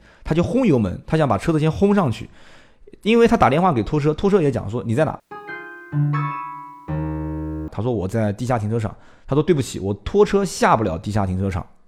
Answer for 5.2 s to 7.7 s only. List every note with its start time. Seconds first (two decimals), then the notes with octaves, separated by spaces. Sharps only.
5.31 G#4 D#6
5.47 F4 G6 C7
5.92 D3
6.13 B5 C#6 D#6 E6 G#6 A6
6.31 E7
6.88 D#2